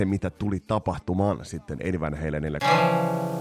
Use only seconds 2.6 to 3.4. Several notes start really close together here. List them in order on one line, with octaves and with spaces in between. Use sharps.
C#3 G3 E3 F3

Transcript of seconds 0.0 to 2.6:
mitä tuli tapahtumaan sitten Eddie Van Halenille,